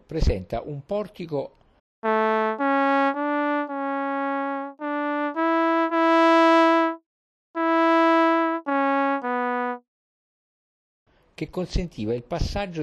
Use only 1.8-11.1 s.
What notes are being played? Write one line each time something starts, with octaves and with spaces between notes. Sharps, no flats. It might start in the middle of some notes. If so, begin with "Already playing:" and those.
A3
C#4
D4
C#4
D4
E4
E4
E4
C#4
B3